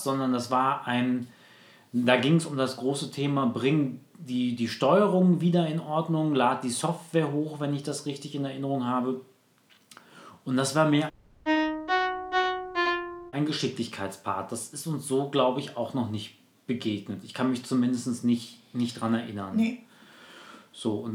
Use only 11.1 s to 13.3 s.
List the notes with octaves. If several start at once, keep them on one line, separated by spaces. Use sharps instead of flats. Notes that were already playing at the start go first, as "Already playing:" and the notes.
D#4
F#4
F#4
F4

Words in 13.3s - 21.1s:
ein Geschicklichkeitspart. Das ist uns so, glaube ich, auch noch nicht begegnet. Ich kann mich zumindest nicht, nicht dran erinnern. Nee. So, und